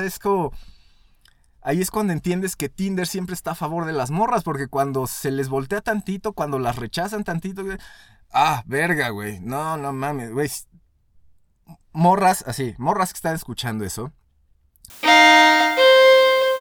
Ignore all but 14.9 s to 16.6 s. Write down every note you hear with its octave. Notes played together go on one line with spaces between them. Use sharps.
D#4 F5
C5